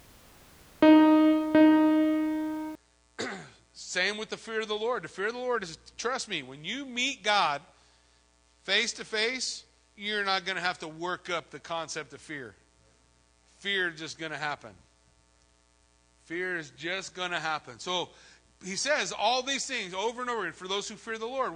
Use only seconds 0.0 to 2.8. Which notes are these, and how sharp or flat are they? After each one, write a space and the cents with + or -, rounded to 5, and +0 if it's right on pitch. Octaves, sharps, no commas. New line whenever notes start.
D#4 -5
D#4 -5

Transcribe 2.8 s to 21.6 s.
Same with the fear of the Lord. The fear of the Lord is, trust me, when you meet God face to face, you're not going to have to work up the concept of fear. Fear is just going to happen. Fear is just going to happen. So he says all these things over and over again for those who fear the Lord.